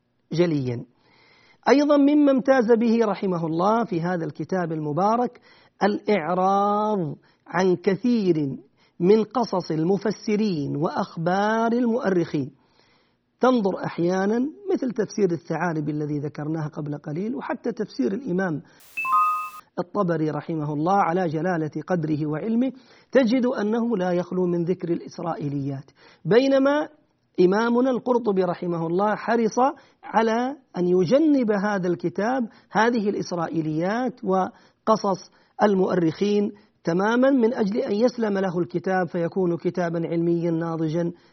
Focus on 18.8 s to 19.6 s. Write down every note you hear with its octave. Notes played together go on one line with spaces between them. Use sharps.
E7
C6
D#6